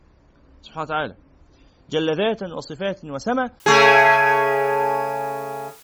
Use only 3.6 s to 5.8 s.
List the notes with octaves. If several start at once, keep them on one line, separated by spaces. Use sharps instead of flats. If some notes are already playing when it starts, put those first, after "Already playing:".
C#3 A3 G#4